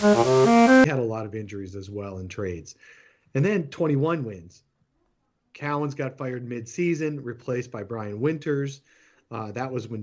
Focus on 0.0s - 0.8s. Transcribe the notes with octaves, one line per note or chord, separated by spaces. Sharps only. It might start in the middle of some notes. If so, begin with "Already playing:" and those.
G#3
A#2
C3
A#3
C4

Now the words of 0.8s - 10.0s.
had a lot of injuries as well in trades. And then 21 wins. Cowens got fired mid-season, replaced by Brian Winters. Uh, that was when